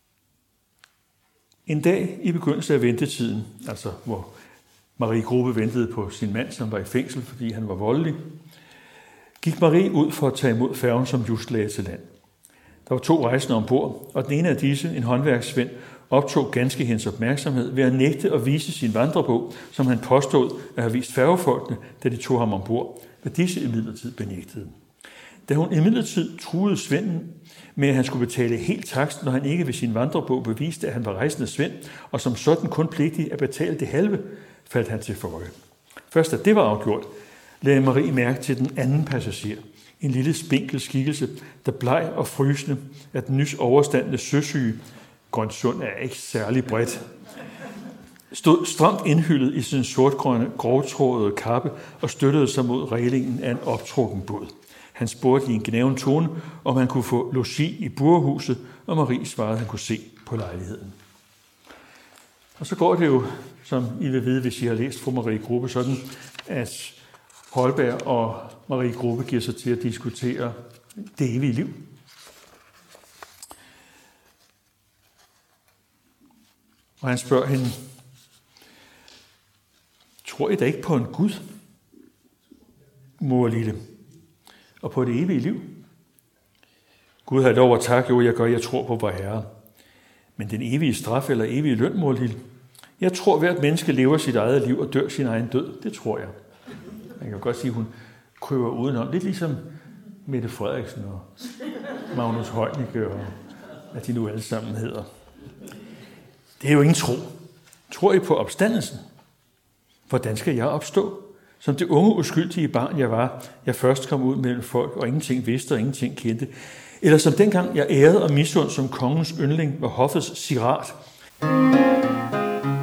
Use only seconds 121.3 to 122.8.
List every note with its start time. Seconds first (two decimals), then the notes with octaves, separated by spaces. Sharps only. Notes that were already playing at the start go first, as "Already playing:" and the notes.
121.42 D#3 C4
121.72 A#3 C#4 F4
122.03 A#2
122.32 G#3 C4 F4
122.63 C#3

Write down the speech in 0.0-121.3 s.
En dag i begyndelsen af ventetiden, altså hvor Marie Gruppe ventede på sin mand, som var i fængsel, fordi han var voldelig, gik Marie ud for at tage imod færgen, som just lagde til land. Der var to rejsende ombord, og den ene af disse, en håndværksvend, optog ganske hendes opmærksomhed ved at nægte at vise sin vandrebog, som han påstod at have vist færgefolkene, da de tog ham ombord, hvad disse imidlertid benægtede. Da hun imidlertid truede Svenden med, at han skulle betale helt takst, når han ikke ved sin vandrebog beviste, at han var rejsende Svend, og som sådan kun pligtig at betale det halve, faldt han til forøje. Først da det var afgjort, lagde Marie mærke til den anden passager, en lille spinkel skikkelse, der bleg og frysende af den nys overstandende søsyge, Grønsund er ikke særlig bredt, stod stramt indhyllet i sin sortgrønne, grovtrådede kappe og støttede sig mod reglingen af en optrukken båd. Han spurgte i en gnæven tone, om han kunne få logi i burhuset, og Marie svarede, at han kunne se på lejligheden. Og så går det jo, som I vil vide, hvis I har læst fra Marie Gruppe, sådan, at Holberg og Marie Gruppe giver sig til at diskutere det evige liv. Og han spørger hende, tror I da ikke på en Gud, mor lille, og på det evige liv? Gud har lov at tak, jo jeg gør, jeg tror på vor Herre. Men den evige straf eller evige løn, mor lille, jeg tror, at hvert menneske lever sit eget liv og dør sin egen død. Det tror jeg. Man kan godt sige, at hun kryber udenom. Lidt ligesom Mette Frederiksen og Magnus Heunicke og hvad de nu alle sammen hedder. Det er jo ingen tro. Tror I på opstandelsen? Hvordan skal jeg opstå? Som det unge uskyldige barn, jeg var, jeg først kom ud mellem folk og ingenting vidste og ingenting kendte. Eller som dengang jeg ærede og misund som kongens yndling var hoffets sirat.